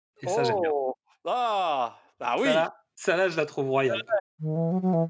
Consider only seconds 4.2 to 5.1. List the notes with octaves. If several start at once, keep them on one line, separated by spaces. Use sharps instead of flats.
D#3
E3
F#3
F#3
E3